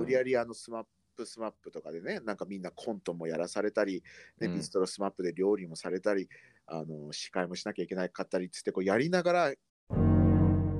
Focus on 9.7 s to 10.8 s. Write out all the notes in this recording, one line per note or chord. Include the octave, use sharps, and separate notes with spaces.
F#1 D#3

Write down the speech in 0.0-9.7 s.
無理やりあのスマップスマップとかでねなんかみんなコントもやらされたり、ねうん。ビストロスマップで料理もされたりあの司会もしなきゃいけないかったりっつってこうやりながら